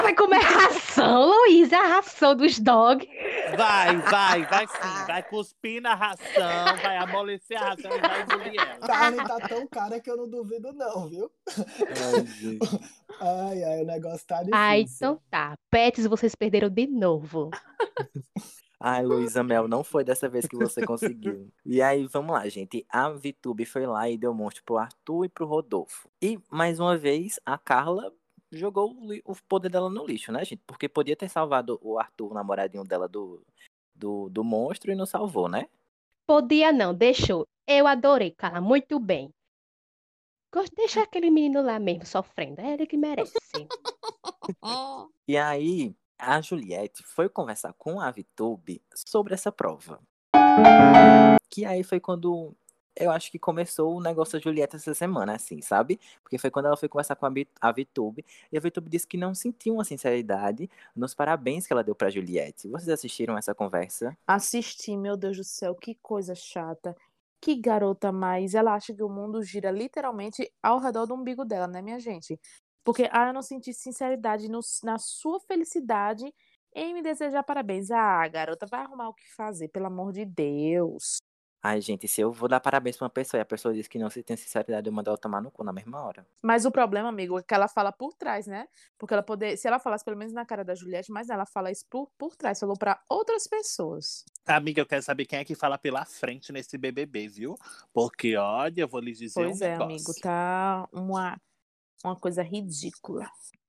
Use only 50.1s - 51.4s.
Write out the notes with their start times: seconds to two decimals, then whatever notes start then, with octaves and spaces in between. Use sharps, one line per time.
50.34 D4 F#5 G#5
50.57 A3
50.64 F5 G5
50.79 C#3
50.94 E5 F#5
51.02 A3